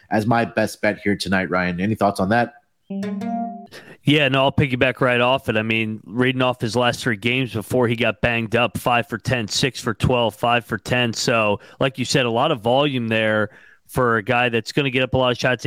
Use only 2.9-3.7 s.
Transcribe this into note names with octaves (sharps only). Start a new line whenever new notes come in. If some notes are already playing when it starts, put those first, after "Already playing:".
Already playing: G3
G#3
A#3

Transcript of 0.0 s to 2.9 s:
as my best bet here tonight, Ryan. Any thoughts on that?